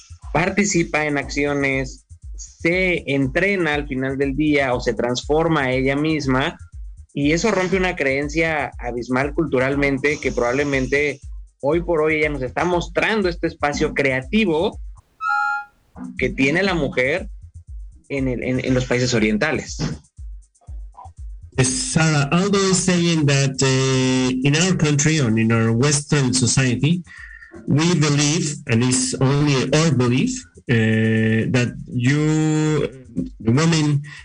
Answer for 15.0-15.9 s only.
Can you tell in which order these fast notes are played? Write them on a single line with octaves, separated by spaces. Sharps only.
E6 F6 G#5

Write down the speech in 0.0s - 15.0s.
participa en acciones, se entrena al final del día o se transforma ella misma y eso rompe una creencia abismal culturalmente que probablemente hoy por hoy ella nos está mostrando este espacio creativo